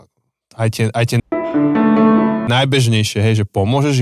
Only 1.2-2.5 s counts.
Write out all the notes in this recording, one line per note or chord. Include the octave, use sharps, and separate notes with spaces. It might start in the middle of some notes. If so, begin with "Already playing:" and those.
E4
D3
A3
A3
E4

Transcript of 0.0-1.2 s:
aj tie, aj tie